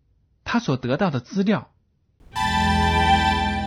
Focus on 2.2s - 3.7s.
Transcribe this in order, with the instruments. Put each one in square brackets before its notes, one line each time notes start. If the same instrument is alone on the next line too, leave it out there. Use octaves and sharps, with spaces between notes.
[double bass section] B1 E2 G#3 [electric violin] G5 [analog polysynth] A5 B5 A6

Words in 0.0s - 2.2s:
他所得到的资料